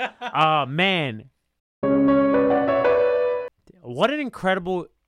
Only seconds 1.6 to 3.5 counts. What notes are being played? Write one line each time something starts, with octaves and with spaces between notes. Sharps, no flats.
C#3 G#3 C#4 C#5
C#5
B4 D5
D5 F#5
C#5 E5
B4 D5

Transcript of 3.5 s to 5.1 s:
what an incredible